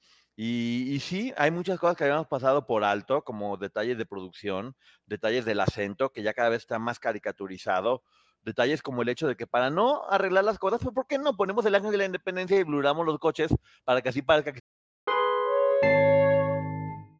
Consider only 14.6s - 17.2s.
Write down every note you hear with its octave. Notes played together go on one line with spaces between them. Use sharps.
G#4 B4 C6
C#5
G#1 A5 C7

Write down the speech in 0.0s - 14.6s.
Y, y sí, hay muchas cosas que habíamos pasado por alto, como detalles de producción, detalles del acento, que ya cada vez está más caricaturizado, detalles como el hecho de que para no arreglar las cosas, pues ¿por qué no ponemos el ángel de la independencia y bluramos los coches para que así parezca que